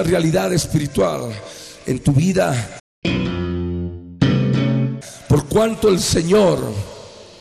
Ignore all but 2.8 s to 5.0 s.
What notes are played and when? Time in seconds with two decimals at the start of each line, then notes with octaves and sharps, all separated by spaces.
3.05 B1 F#2 E3
3.25 F2
4.21 C3 G3 A3 B3
4.53 C3 A3 C#4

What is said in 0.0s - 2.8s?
realidad espiritual en tu vida,